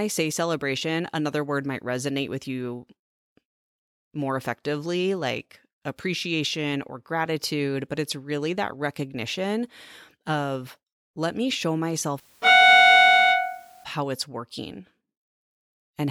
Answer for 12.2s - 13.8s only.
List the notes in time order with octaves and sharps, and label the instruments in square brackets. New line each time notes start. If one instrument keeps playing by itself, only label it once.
[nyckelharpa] F5 F#5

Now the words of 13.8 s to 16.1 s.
how it's working and